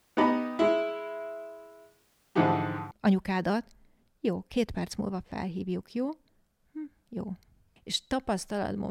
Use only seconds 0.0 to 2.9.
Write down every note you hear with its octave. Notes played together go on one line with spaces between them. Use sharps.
B3 D#4 G4 D#5 A#5 B5
G#3 E4
G#2 D3 E3 F3 D#4 G4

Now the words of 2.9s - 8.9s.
anyukádat. Jó, két perc múlva felhívjuk, jó? Hm, jó. És tapasztalatból